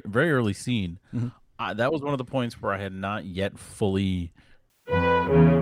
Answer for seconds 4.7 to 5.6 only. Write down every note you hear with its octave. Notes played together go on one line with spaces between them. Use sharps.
F2 B4
E2 C#3